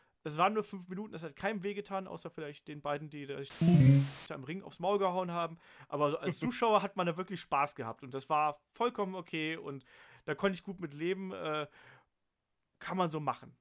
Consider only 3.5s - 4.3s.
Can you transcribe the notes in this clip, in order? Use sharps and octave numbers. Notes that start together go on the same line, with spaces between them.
E3
F3
D3
C3
C#3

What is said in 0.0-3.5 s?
es waren nur fünf Minuten, es hat keinem wehgetan, außer vielleicht den beiden, die sich